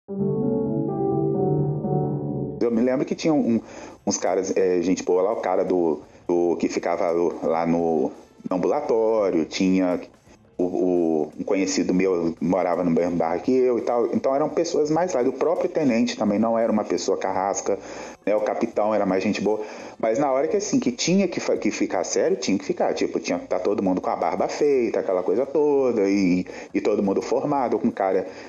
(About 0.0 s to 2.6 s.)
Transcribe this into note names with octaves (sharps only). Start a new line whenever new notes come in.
G3
D2 A3
B3
C#3 F#3 A3 C#4
D2 C#4 E4
C#3 F#3 E4 G4
F#4
D2 E4 G4
D3 F#3
D2
D3 F#3
D2
C#3 F#3